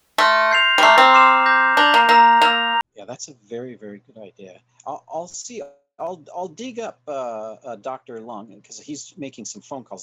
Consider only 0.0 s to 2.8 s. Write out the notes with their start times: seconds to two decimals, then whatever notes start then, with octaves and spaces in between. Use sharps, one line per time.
0.18 A3 C6 F6 A#6
0.51 G6 C7 F7
0.78 G3
0.82 A3 A#5 D6 F6 C7
0.98 C4
1.14 D6 F6 C7 E7
1.46 D6 G6 A#6
1.77 D4 G6 A#6 F7
1.94 A#3
2.09 A#3 A#5 E6 A#6
2.42 A#3 E6 A#6 F7